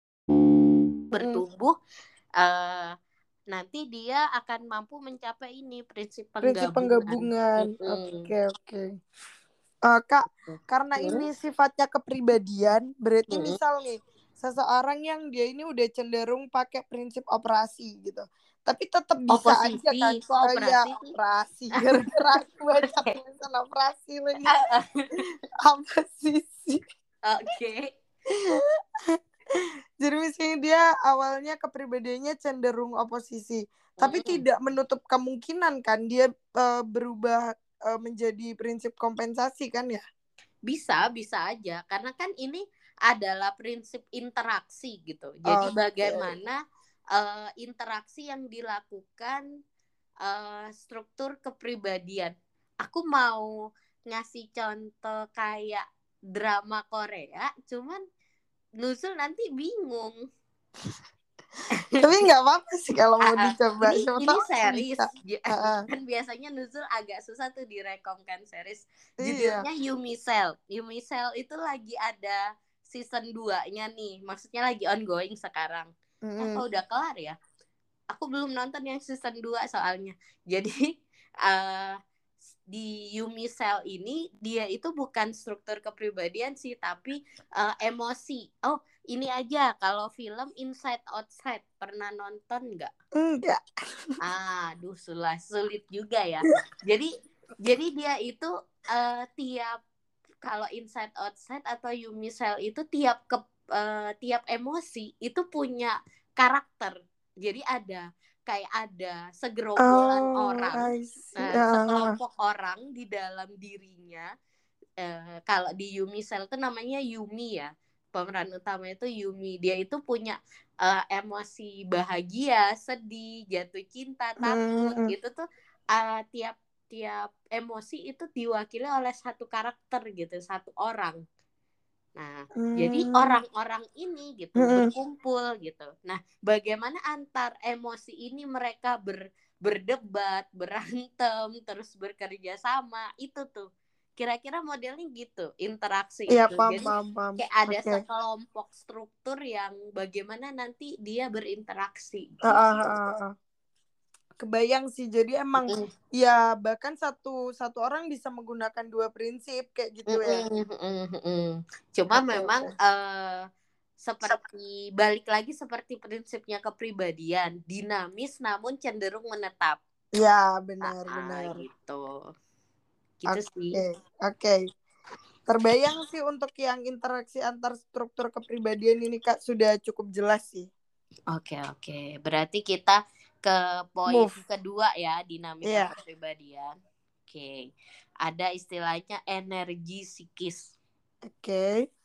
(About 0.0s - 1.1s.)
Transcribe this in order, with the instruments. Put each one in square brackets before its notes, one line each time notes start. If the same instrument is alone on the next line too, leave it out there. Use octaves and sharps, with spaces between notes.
[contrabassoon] D2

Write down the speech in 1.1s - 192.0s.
bertumbuh. Uh, nanti dia akan mampu mencapai ini prinsip penggabungan. Prinsip penggabungan. Oke oke. Okay, okay. uh, kak, karena hmm. ini sifatnya kepribadian, berarti hmm. misal nih seseorang yang dia ini udah cenderung pakai prinsip operasi gitu, tapi tetap bisa Oposisi, aja kan oh, operasi. ya operasi gara-gara baca tulisan operasi lagi apa sih oke jadi misalnya dia awalnya kepribadiannya cenderung oposisi, tapi mm -hmm. tidak menutup kemungkinan kan dia uh, berubah uh, menjadi prinsip kompensasi kan ya? Bisa, bisa aja. Karena kan ini adalah prinsip interaksi gitu. Jadi okay. bagaimana uh, interaksi yang dilakukan uh, struktur kepribadian. Aku mau ngasih contoh kayak drama Korea, cuman Nuzul nanti bingung. Tapi nggak apa-apa sih kalau mau uh, dicoba. Ini, ini series. Uh, kan biasanya Nuzul agak susah tuh direkomkan series. Iya. Judulnya iya. Yumi Cell. Yumi Cell itu lagi ada season 2-nya nih. Maksudnya lagi ongoing sekarang. Mm. Apa udah kelar ya? Aku belum nonton yang season 2 soalnya. Jadi uh, di Yumi Cell ini dia itu bukan struktur kepribadian sih tapi uh, emosi. Oh, ini aja kalau film Inside Outside pernah nonton nggak? Enggak. Ah, aduh sulah sulit juga ya. Jadi jadi dia itu uh, tiap kalau Inside Outside atau Yumi Cell itu tiap ke uh, tiap emosi itu punya karakter. Jadi ada kayak ada segerombolan oh, orang, uh, sekelompok orang di dalam dirinya. Uh, kalau di Yumi Cell itu namanya Yumi ya, pemeran utama itu Yumi. Dia itu punya uh, emosi bahagia, sedih, jatuh cinta, takut, hmm. gitu tuh uh, tiap tiap emosi itu diwakili oleh satu karakter gitu, satu orang. Nah, hmm. jadi orang-orang ini gitu hmm. berkumpul gitu. Nah, bagaimana antar emosi ini mereka ber, berdebat, berantem, terus bekerja sama itu tuh. Kira-kira modelnya gitu, interaksi ya, itu. Paham, jadi paham, paham. kayak ada okay. sekelompok struktur yang bagaimana nanti dia berinteraksi. Gitu. Uh, uh, uh, uh kebayang sih. Jadi emang mm. ya bahkan satu satu orang bisa menggunakan dua prinsip kayak gitu ya. Mm, mm, mm, cuma okay, memang Uh, seperti balik lagi seperti prinsipnya kepribadian. Dinamis namun cenderung menetap. Ya benar nah, benar. gitu. Gitu okay, sih. oke. Okay. terbayang sih untuk yang interaksi antar struktur kepribadian ini kak. Sudah cukup jelas sih. Oke okay, oke. Okay. berarti kita ke poin Move. kedua ya dinamika yeah. kepribadian. Oke, okay. ada istilahnya energi psikis. Oke. Okay.